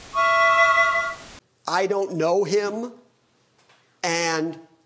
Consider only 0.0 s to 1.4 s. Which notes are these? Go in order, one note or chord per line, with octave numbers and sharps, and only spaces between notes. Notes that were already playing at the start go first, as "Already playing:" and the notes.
E5 C#6 D#6 F6